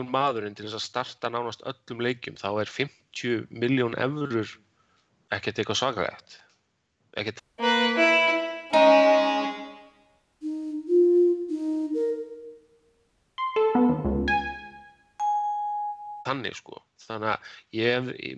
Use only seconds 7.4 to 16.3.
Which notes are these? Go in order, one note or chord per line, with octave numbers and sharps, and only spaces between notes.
A#3 B4
E4
C#4 D#4 D#5 G#5
D#4
F4
D#4
A#4
C6
A4
B3
D#2
C#2
G#5
G#5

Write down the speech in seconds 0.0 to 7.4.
maðurinn til þess að starta nánast öllum leikjum þá er 50 miljón eurur ekkert eitthvað svakalegt. Ekkert